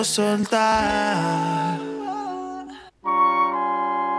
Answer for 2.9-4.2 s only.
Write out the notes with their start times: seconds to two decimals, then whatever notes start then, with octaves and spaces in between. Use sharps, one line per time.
3.05 G3 C#4 F4 A#5 C#6
3.52 G#5 C6